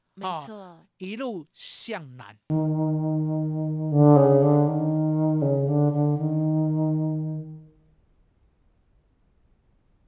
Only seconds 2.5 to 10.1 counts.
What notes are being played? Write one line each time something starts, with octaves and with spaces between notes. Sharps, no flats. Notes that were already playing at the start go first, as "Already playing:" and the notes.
Already playing: D#3
D3
C#3
D3
D#3
C#3
D3
D3
D#3